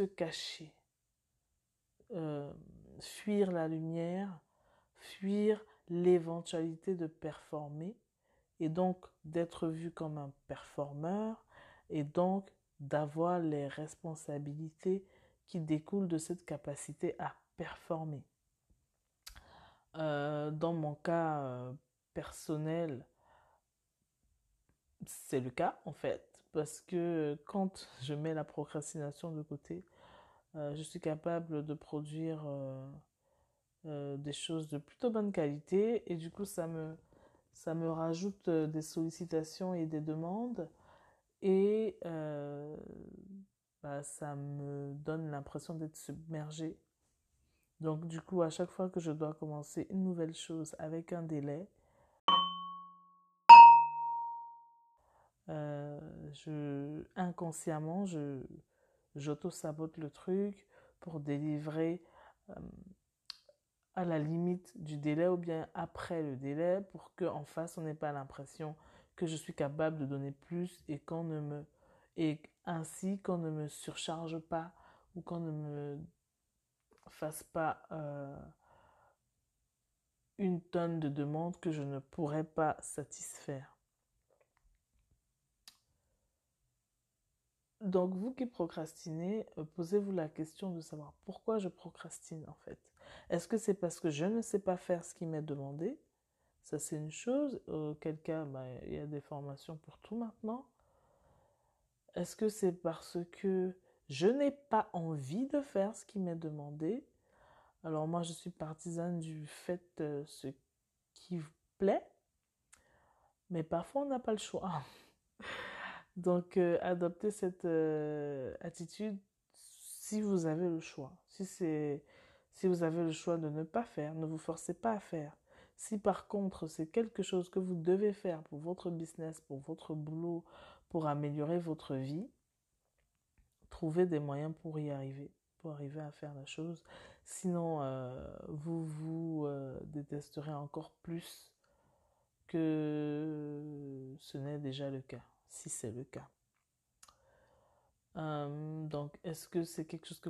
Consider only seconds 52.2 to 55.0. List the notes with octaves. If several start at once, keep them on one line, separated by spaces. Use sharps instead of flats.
C#6
A#5